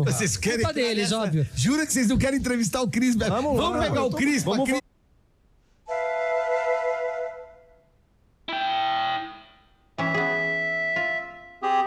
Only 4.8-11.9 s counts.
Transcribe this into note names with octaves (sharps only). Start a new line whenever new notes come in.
B4 E5 F5 A5
E4 G5
E3 C#4 E5
B3 G#4
F4
C4 G4 G#4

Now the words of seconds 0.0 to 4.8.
Vocês querem. Culpa deles, nessa- óbvio. Jura que vocês não querem entrevistar o Cris? Vamos, lá, pegar o Cris Vamos Cris.